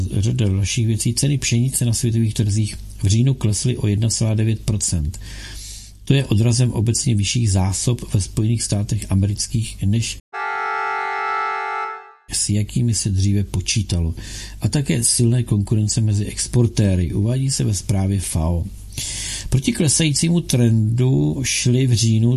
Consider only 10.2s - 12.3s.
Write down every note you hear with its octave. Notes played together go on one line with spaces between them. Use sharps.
G4 A4 F5 F#5 G#5 E6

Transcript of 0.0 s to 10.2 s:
řada dalších věcí. Ceny pšenice na světových trzích v říjnu klesly o 1,9%. To je odrazem obecně vyšších zásob ve Spojených státech amerických, než